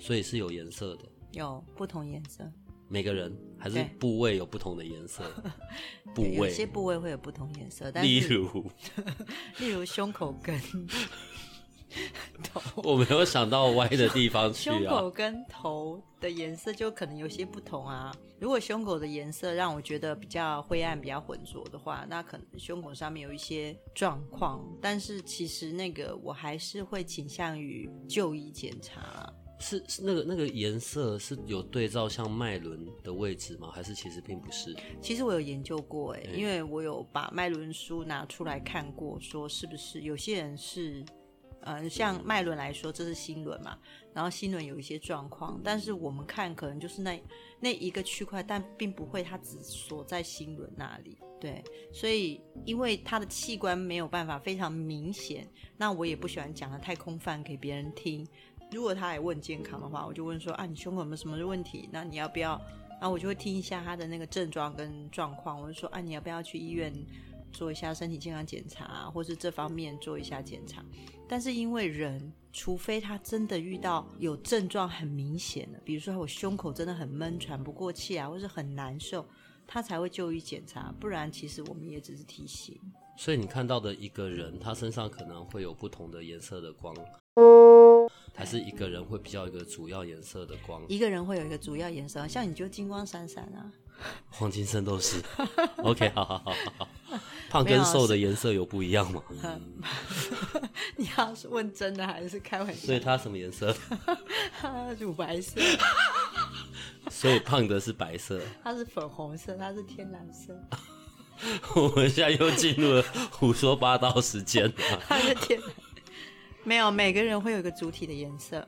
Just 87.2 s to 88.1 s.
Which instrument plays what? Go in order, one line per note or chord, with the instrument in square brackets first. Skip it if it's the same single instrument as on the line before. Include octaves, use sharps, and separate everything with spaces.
[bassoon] A#3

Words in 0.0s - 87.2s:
所以是有颜色的。有不同颜色。每个人还是部位有不同的颜色。部位。有些部位会有不同颜色，但例如，例如胸口跟。头，我没有想到歪的地方去啊。胸口跟头的颜色就可能有些不同啊。如果胸口的颜色让我觉得比较灰暗、比较浑浊的话，那可能胸口上面有一些状况。但是其实那个我还是会倾向于就医检查。是是那个那个颜色是有对照像脉轮的位置吗？还是其实并不是？其实我有研究过哎，因为我有把脉轮书拿出来看过，说是不是有些人是。嗯，像脉轮来说，这是心轮嘛，然后心轮有一些状况，但是我们看可能就是那那一个区块，但并不会它只锁在心轮那里。对，所以因为它的器官没有办法非常明显，那我也不喜欢讲的太空泛给别人听。如果他来问健康的话，我就问说啊，你胸口有没有什么问题？那你要不要？然后我就会听一下他的那个症状跟状况，我就说啊，你要不要去医院？做一下身体健康检查，或是这方面做一下检查。但是因为人，除非他真的遇到有症状很明显的，比如说我胸口真的很闷、喘不过气啊，或是很难受，他才会就医检查。不然，其实我们也只是提醒。所以你看到的一个人，他身上可能会有不同的颜色的光，